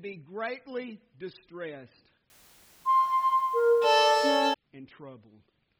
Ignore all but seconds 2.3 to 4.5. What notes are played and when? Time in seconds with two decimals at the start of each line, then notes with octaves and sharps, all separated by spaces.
2.86 C6
3.54 A#4
3.83 A4 D5
4.23 C#4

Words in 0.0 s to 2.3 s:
be greatly distressed